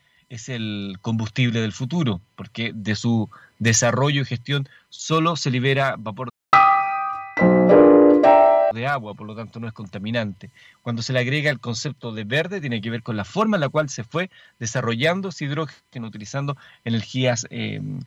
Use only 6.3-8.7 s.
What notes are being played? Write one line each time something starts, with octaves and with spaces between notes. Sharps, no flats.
G5 D6 D#6 B6 D#7
B1 C5 B6
D4 F4 G#4 A#4 B4 D5
D5 E5 G5 A#5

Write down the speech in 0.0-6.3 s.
es el combustible del futuro, porque de su desarrollo y gestión solo se libera vapor